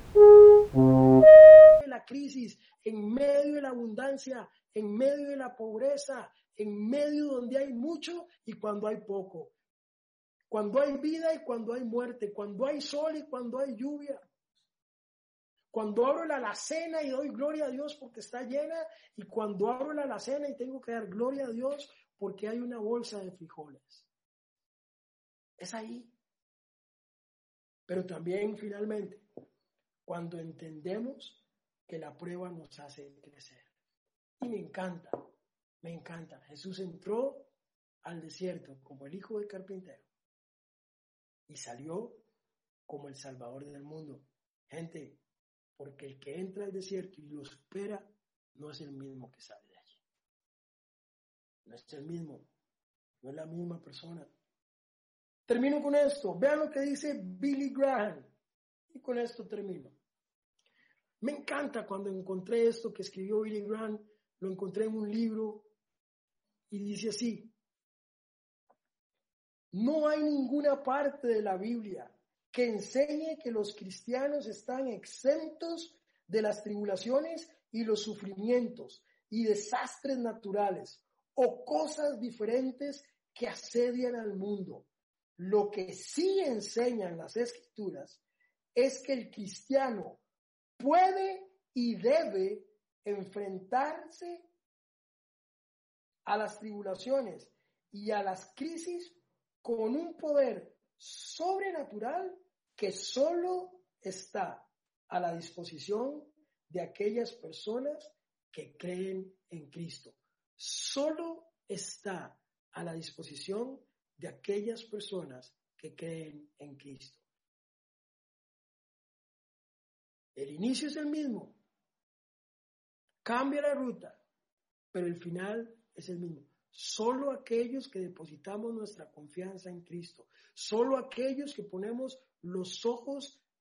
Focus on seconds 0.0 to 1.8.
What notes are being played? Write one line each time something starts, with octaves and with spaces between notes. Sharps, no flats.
G#4
C3
D#5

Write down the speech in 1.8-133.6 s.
de la crisis, en medio de la abundancia, en medio de la pobreza, en medio donde hay mucho y cuando hay poco. Cuando hay vida y cuando hay muerte, cuando hay sol y cuando hay lluvia. Cuando abro la alacena y doy gloria a Dios porque está llena y cuando abro la alacena y tengo que dar gloria a Dios porque hay una bolsa de frijoles. Es ahí. Pero también finalmente, cuando entendemos que la prueba nos hace crecer. Y me encanta, me encanta. Jesús entró al desierto como el hijo del carpintero y salió como el salvador del mundo. Gente, porque el que entra al desierto y lo espera no es el mismo que sale. No es el mismo, no es la misma persona. Termino con esto. Vean lo que dice Billy Graham. Y con esto termino. Me encanta cuando encontré esto que escribió Billy Graham. Lo encontré en un libro y dice así. No hay ninguna parte de la Biblia que enseñe que los cristianos están exentos de las tribulaciones y los sufrimientos y desastres naturales o cosas diferentes que asedian al mundo. Lo que sí enseñan las escrituras es que el cristiano puede y debe enfrentarse a las tribulaciones y a las crisis con un poder sobrenatural que solo está a la disposición de aquellas personas que creen en Cristo. Solo está a la disposición de aquellas personas que creen en Cristo. El inicio es el mismo. Cambia la ruta, pero el final es el mismo. Solo aquellos que depositamos nuestra confianza en Cristo, solo aquellos que ponemos los ojos